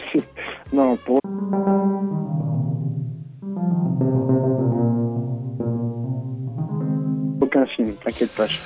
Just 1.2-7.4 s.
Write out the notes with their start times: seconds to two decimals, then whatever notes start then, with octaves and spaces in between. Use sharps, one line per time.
1.24 G3
1.38 G#3
1.53 G3
1.67 G3
2.11 D#3
2.25 C#3
2.40 A#2
2.54 C3
3.42 G3
3.56 F3
3.71 D#3
3.86 C3
4.01 C3
4.14 A#2
4.30 C3
4.44 C3
4.58 A#2
4.72 A#2
5.16 C3
5.60 A#2
6.04 C3
6.47 C#3
6.58 D#3
6.69 G#3
6.81 C4